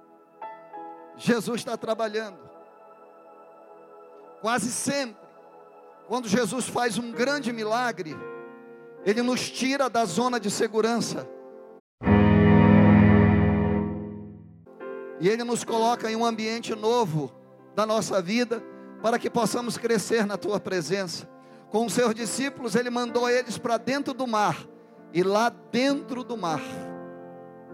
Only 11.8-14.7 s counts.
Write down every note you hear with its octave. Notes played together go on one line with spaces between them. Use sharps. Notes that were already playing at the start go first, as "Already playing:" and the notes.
E2 G#2 E3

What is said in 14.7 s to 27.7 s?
e Ele nos coloca em um ambiente novo da nossa vida para que possamos crescer na tua presença. Com os seus discípulos, ele mandou eles para dentro do mar, e lá dentro do mar,